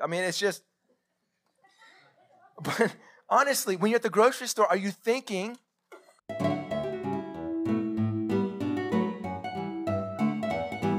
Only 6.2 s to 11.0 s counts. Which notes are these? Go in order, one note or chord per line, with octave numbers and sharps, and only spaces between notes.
E5
D3 F#3 E5
F#5
D2 E5
G4
F#4
C#3 G3
E4
E2
B2 A3
A2
G3 B3
B2 D4
F#4
F#3 A3 B4
F#2 F#5
F#5
E3 G3
G2 E5
D3 A3 F#5
E5
E2 F#5
F#5
E3 G3 B3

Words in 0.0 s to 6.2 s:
I mean, it's just, but honestly, when you're at the grocery store, are you thinking,